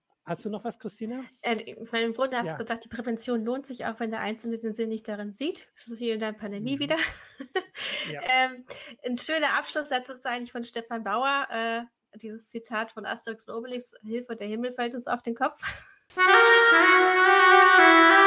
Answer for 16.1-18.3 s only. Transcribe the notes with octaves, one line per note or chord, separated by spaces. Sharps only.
F#4
G4
A#4
A#4
E4
F#4
F#4
G4
F#4
G4
F#4
E4
G4